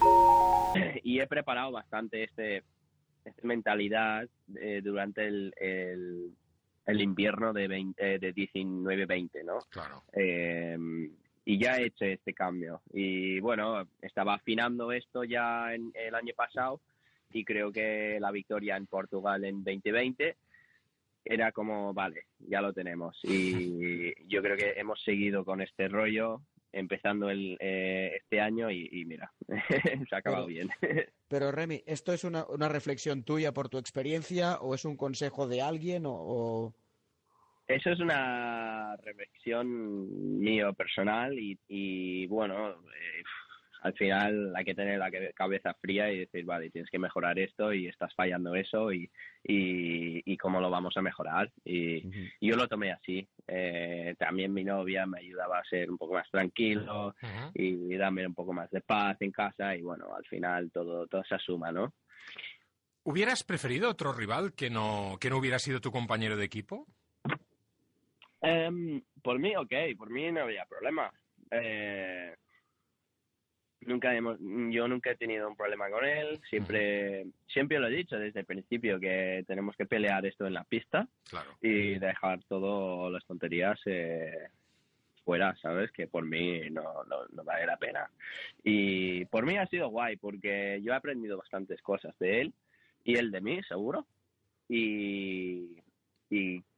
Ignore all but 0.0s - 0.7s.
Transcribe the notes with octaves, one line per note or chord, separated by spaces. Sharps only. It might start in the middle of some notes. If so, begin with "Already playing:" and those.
F4 G#4 C#5 A#5
G#5
F#5
G#5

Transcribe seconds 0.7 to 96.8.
y he preparado bastante este, mentalidad eh, durante el, el, el invierno de, 20 eh, de 19-20, ¿no? Claro. Eh, y ya he hecho este cambio. Y bueno, estaba afinando esto ya en, el año pasado y creo que la victoria en Portugal en 2020 era como, vale, ya lo tenemos. Y yo creo que hemos seguido con este rollo empezando el, eh, este año y, y mira, se ha acabado Pero- bien. Pero Remy, ¿esto es una, una reflexión tuya por tu experiencia o es un consejo de alguien o...? o- Eso es una reflexión mío personal y, y, bueno, eh, al final hay que tener la cabeza fría y decir, vale, tienes que mejorar esto y estás fallando eso y, y, y cómo lo vamos a mejorar. Y, y yo lo tomé así. Eh, también mi novia me ayudaba a ser un poco más tranquilo y darme un poco más de paz en casa y bueno, al final todo, todo se asuma, ¿no? ¿Hubieras preferido otro rival que no, que no hubiera sido tu compañero de equipo? Em, por mí, ok, por mí no había problema. Eh, nunca hemos, yo nunca he tenido un problema con él. Siempre, siempre lo he dicho desde el principio que tenemos que pelear esto en la pista Claro. y dejar todas las tonterías eh, fuera, ¿sabes? Que por mí no, no, no vale la pena. Y por mí ha sido guay porque yo he aprendido bastantes cosas de él y él de mí, seguro. Y, y